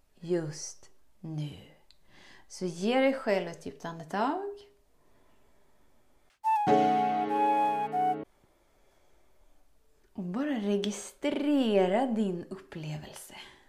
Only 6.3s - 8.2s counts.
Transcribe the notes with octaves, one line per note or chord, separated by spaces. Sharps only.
A5
G#5
D#3 A3 C#4 G#4 F#5
G#5
F#5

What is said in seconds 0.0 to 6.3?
just nu. Så ge dig själv ett djupt andetag.